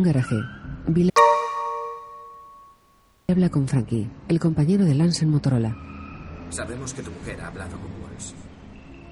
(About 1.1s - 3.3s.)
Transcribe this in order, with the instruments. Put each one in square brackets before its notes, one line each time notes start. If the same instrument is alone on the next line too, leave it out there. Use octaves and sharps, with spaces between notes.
[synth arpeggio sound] A#4 D5 A#5 [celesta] C#6